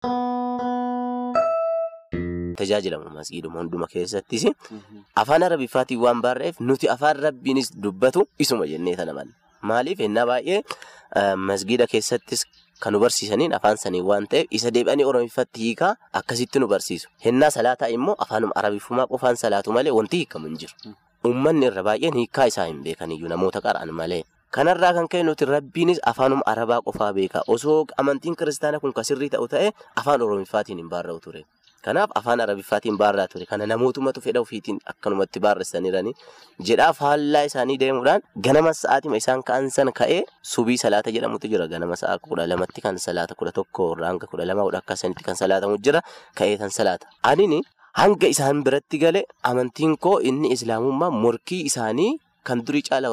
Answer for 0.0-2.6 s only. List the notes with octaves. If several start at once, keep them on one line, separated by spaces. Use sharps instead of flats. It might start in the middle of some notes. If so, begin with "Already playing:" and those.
B3
B3
E5
F2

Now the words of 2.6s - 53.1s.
tajaajilamu masgiiduma hunduma keessattis. Afaan arabiffaatiin waan baarra'eef nuti afaan rabbiinis dubbatu isuma jennee sana. Maaliif ennaa baay'ee masgiida keessattis kan nu barsiisaniin afaan sanii waan ta'eef isa deebi'anii oromiffatti hiikaa akkasitti nu barsiisu. Hennaa salaataa immoo afaanuma arabiffumaa qofaan salaatu malee wanti hiikamu hin jiru. Uummanni irra baay'een hiikaa isaa hin beekaniyyuu namoota qara'an malee. Kanarraa kan ka'e nuti rabbiinis afaanuma arabaa qofaa beeka. Osoo amantiin kiristaanaa kun kan sirrii ta'u ta'e afaan oromiffaatiin hin baarra'u ture. Kanaaf afaan arabiffaatiin baarraa ture. Kana namootumatu fedha ofiitiin akkanumatti baarressaniirani. Jedhaa faallaa isaanii deemuudhaan ganama sa'aatima isaan ka'an sana ka'ee subii salaata jedhamutu jira. Ganama sa'a kudha lamatti kan salaata kudha tokko hanga kudha lama kudha akkasanitti kan salaatamu jira. Ka'ee kan salaata. Anini hanga isaan biratti gale amantiin koo inni islaamummaa morkii isaanii kan durii caalaa